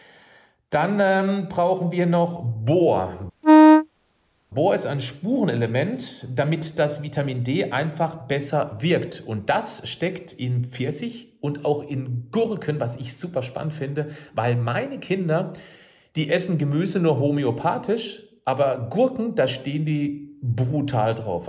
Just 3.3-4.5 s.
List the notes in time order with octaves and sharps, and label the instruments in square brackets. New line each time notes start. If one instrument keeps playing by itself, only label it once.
[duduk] D#4